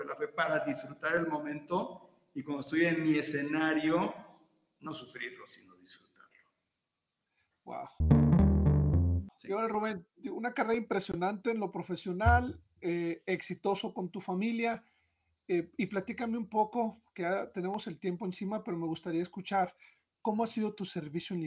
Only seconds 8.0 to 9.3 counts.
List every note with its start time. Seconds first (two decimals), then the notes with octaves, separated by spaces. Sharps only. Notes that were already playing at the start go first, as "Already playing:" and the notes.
Already playing: D#2
8.11 D3 A#3
8.32 F3
8.39 D#2 G3
8.66 D3
8.93 F2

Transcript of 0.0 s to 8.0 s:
de la fe para disfrutar el momento y cuando estoy en mi escenario, no sufrirlo, sino Wow.